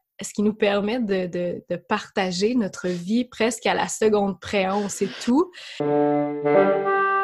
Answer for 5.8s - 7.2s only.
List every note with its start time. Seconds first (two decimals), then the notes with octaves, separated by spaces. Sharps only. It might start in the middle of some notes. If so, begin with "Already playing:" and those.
Already playing: D3
6.44 D3
6.55 G3
6.80 G4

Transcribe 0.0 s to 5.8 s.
ce qui nous permet de, partager notre vie presque à la seconde près. On sait tout.